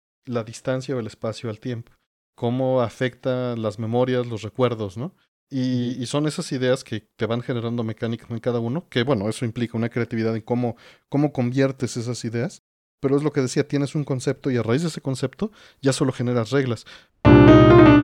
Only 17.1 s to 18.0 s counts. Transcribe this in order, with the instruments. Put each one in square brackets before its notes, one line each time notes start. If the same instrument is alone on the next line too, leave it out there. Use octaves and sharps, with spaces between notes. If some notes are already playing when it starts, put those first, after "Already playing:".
[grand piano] C2 A#2 G3 D4
D#4
F4
D#4
D4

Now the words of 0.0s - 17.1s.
la distancia o el espacio al tiempo? ¿Cómo afecta las memorias, los recuerdos, no? Y, son esas ideas que te van generando mecánicas en cada uno, que bueno, eso implica una creatividad en cómo, cómo conviertes esas ideas. Pero es lo que decía, tienes un concepto y a raíz de ese concepto ya solo generas reglas.